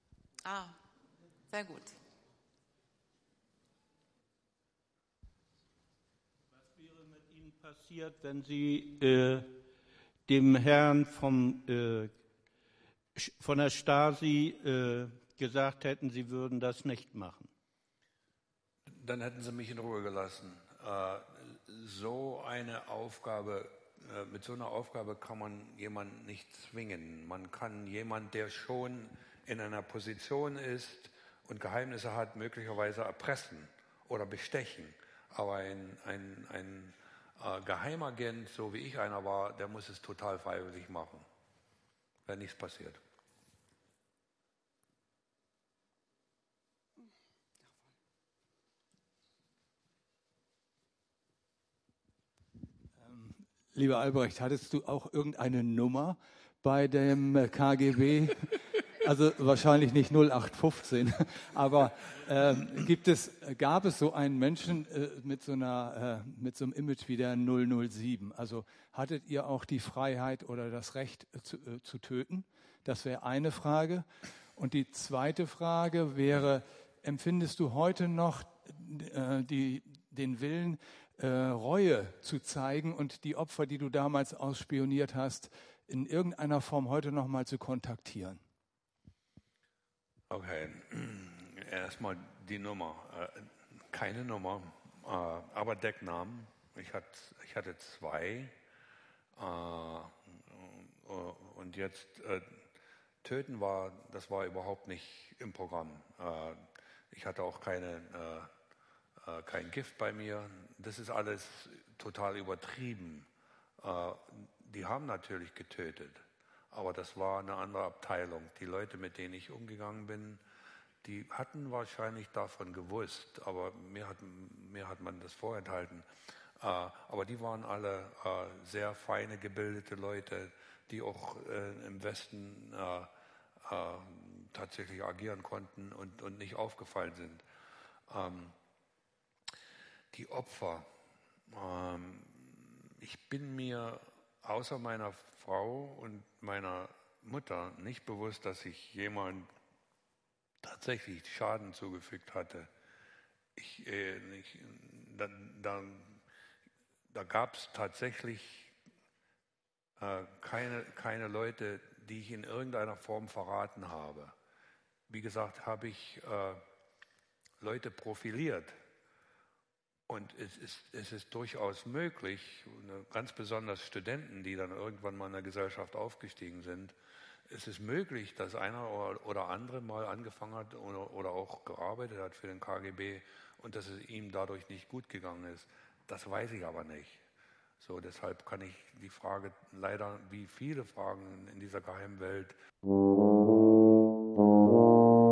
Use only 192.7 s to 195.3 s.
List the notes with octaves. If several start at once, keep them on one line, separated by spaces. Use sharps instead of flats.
G2
G#2
A2
G#2
A#2